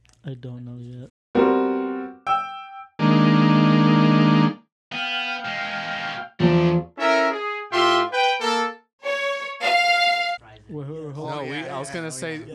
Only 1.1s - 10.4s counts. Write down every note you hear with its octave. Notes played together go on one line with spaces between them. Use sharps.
G3 B3 C4 F#4 A#4
G5 E6
D#3 G#3 A#3 D4
B3 F5 G5
B2 G#3
E2 F3 A3 D4
C#4 E4 A4 A#4 E5
G#4
A2 F4 G4 E5 G5 C6
B4 G5
A#3 A4
C#5
F5